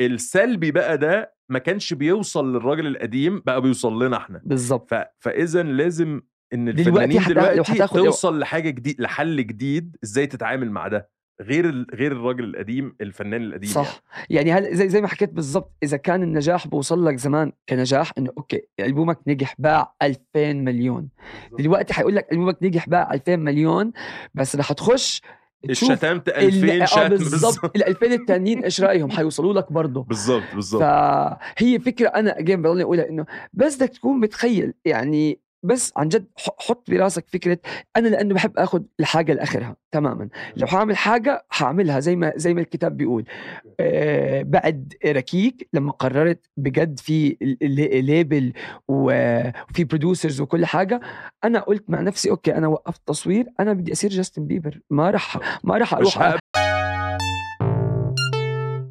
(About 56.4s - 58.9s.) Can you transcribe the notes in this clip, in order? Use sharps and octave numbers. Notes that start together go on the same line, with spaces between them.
F#2 D#5 F#5 G#5
A5
A1 C3
F6
A4